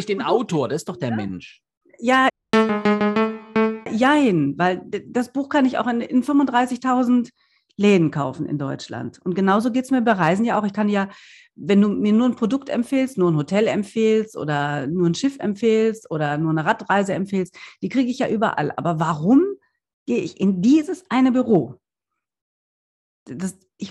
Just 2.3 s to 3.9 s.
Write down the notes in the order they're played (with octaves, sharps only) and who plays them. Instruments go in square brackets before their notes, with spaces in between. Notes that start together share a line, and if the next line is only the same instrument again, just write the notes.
[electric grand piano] A3
G#3
G#3
G#3
A3
A3